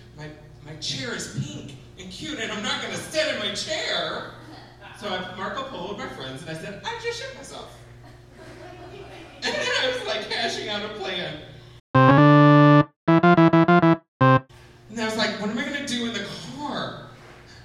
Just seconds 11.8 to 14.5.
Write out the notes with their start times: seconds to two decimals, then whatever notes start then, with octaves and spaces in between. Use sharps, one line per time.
11.95 C3
12.08 C#3
12.18 D3
13.08 E3
13.23 F3
13.37 E3
13.53 E3
13.68 F3
13.83 E3
14.21 C3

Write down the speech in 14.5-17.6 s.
And I was like, what am I gonna do in the car?